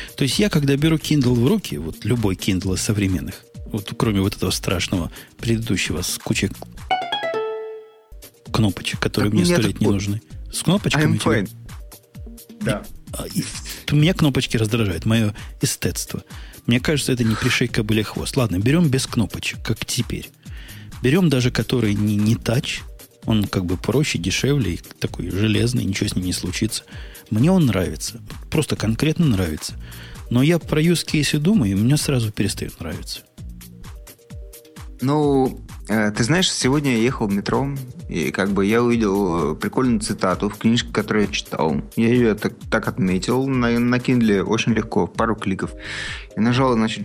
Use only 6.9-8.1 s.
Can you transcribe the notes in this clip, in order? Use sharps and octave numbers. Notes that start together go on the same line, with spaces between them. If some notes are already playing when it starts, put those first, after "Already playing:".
F#5
F5
G#5
E5
A4